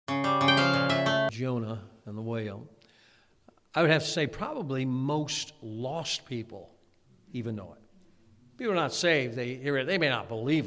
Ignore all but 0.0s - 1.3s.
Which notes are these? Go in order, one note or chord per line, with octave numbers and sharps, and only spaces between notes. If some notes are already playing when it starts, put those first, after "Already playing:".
C#3
G3
C#3
G5
F3 F5
A#2
A#2 E5
A3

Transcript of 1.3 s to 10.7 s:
Jonah and the whale. I would have to say, probably most lost people even know it. People are not saved; they hear it. They may not believe